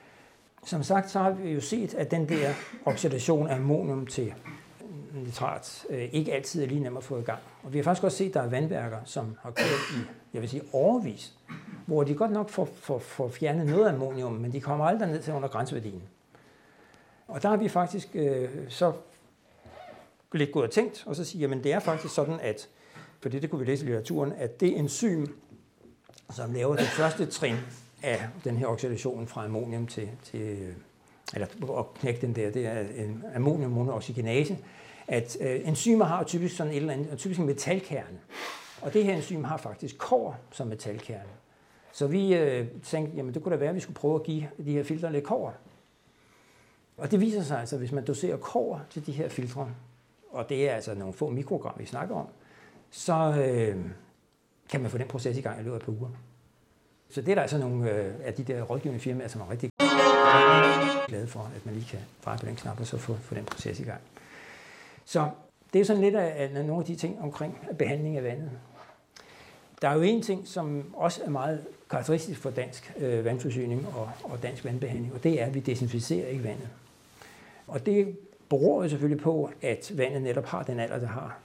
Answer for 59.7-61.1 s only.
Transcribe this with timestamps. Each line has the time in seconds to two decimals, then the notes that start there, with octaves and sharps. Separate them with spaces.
59.80 A#3 C#4 F4 G#4
59.97 C4
60.24 C3
60.30 C#3
60.46 D#3
60.63 C#4
60.81 C#4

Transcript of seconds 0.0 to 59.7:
Som sagt, så har vi jo set, at den der oxidation af ammonium til nitrat øh, ikke altid er lige nem at få i gang. Og vi har faktisk også set, at der er vandværker, som har kørt i, jeg vil sige, overvis, hvor de godt nok får, får, får fjernet noget ammonium, men de kommer aldrig ned til under grænseværdien. Og der har vi faktisk øh, så lidt gået og tænkt, og så sige, jamen det er faktisk sådan, at, for det, det kunne vi læse i litteraturen, at det enzym, som laver det første trin af den her oxidation fra ammonium til, til øh, eller at knække den der, det er en ammoniummonooxygenase, at øh, enzymer har typisk sådan et eller andet, typisk en metalkerne. Og det her enzym har faktisk kår som metalkerne. Så vi øh, tænkte, jamen det kunne da være, at vi skulle prøve at give de her filtre lidt kår. Og det viser sig altså, hvis man doserer kår til de her filtre, og det er altså nogle få mikrogram, vi snakker om, så øh, kan man få den proces i gang i løbet af på uger. Så det er der altså nogle øh, af de der rådgivende firmaer, som er rigtig